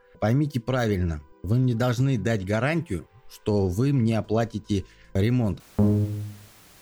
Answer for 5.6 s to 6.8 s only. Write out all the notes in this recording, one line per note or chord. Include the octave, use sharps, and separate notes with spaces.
G#2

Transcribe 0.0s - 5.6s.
поймите правильно, вы мне должны дать гарантию, что вы мне оплатите ремонт.